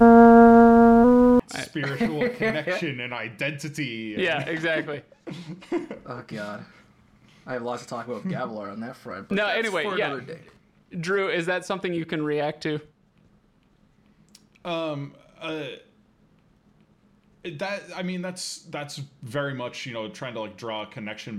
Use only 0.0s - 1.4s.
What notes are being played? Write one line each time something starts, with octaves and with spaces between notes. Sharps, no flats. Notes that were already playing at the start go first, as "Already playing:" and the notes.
Already playing: A#3
B3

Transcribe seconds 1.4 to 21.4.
Spiritual connection and identity. Yeah, exactly. oh, God. I have lots to talk about with Gavilar on that front. But no, anyway, yeah. Drew, is that something you can react to? Um, uh, that I mean that's that's very much you know trying to like draw a connection